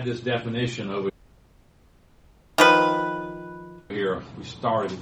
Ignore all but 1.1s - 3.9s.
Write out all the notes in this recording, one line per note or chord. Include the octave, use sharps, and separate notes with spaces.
D#3 F3 B4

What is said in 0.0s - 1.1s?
this definition over